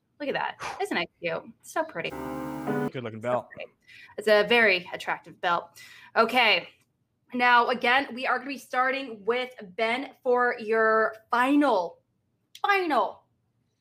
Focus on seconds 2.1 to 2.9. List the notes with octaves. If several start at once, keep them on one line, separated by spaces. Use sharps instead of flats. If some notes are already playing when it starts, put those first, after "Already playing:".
Already playing: D2 C3 D#3 C5
D3 G#3 B3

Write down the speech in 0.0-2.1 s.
Look at that. Isn't it cute? So pretty.